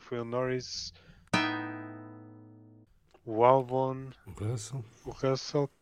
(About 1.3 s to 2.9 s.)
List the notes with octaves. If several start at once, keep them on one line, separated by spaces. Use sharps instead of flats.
A2 B3 D#4 E5 G5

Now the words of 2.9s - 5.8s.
o Albon, O Russell. o Russell.